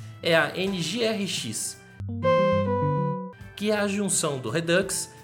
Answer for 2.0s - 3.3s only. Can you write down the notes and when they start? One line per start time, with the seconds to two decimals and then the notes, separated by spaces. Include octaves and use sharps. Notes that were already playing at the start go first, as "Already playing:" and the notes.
Already playing: G2
2.09 A#3
2.23 E3 C5
2.38 G3
2.52 G2
2.67 B3 B4
2.82 D3
2.97 F#3